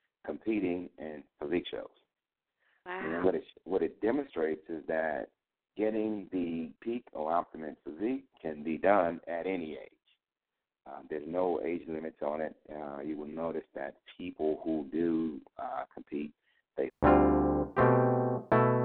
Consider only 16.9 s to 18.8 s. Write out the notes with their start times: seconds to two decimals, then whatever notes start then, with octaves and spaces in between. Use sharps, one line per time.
17.03 D2 D3 G3 C4 F4
17.77 B2 A3 C4 G4
18.52 B2 A3 E4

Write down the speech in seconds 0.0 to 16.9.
competing in physique shows. Wow. And what it what it demonstrates is that getting the peak or optimum physique can be done at any age. Um, there's no age limits on it. Uh, you will notice that people who do uh, compete, they